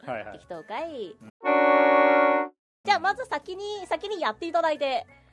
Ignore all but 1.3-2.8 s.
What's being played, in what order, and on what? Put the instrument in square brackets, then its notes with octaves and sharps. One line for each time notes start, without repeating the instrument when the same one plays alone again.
[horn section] C#4 D4 F#4 A#4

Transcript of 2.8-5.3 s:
じゃあまず先に先にやっていただいて